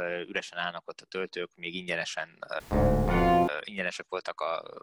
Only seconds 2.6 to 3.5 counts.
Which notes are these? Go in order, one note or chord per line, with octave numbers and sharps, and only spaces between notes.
D1 D2 G#2
F2 B2 F4 F#5